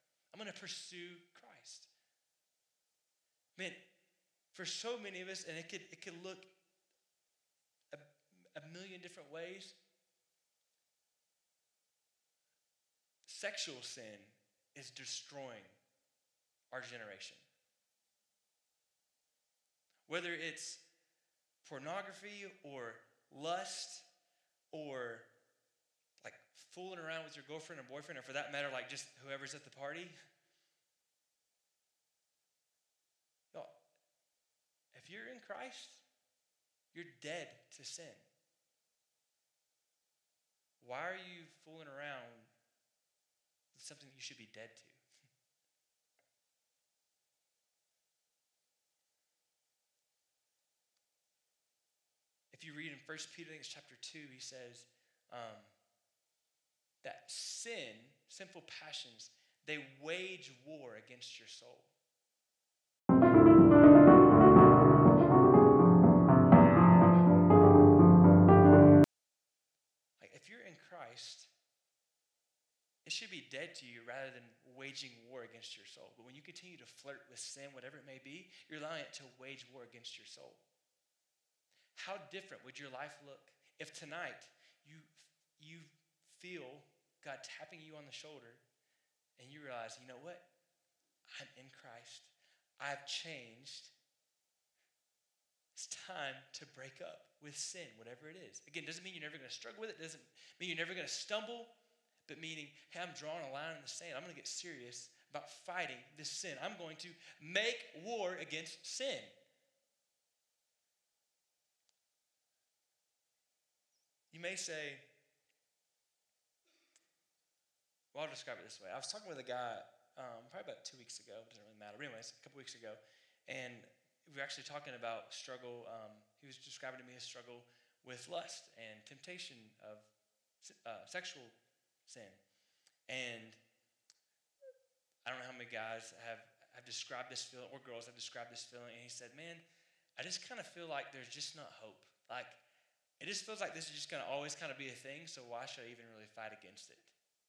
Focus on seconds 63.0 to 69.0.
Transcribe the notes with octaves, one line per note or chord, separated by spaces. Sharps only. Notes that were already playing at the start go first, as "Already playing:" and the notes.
E1 C4
F4
D2 E4
E4
E1
D4
D3 D#4
F4
E1 F#4
D2
F#4
E1 F#4
D3
E2
F4
C3 F#4
G4
E2 G#4
F3
E2
C3
E2
F3
F3
G2
G1 G#4
G4
D3 G#4
F3
G2
G1 G4
D4
D3